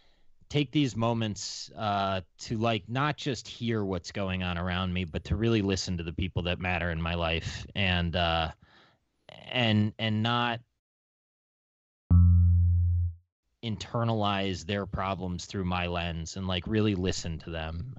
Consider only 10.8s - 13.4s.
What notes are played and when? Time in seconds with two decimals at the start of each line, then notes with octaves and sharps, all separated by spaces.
12.11 F2